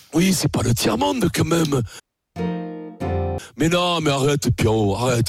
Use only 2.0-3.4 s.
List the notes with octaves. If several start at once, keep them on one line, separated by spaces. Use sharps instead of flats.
F3 A3 D#4 A#4
F2 D3 G3 C4 F4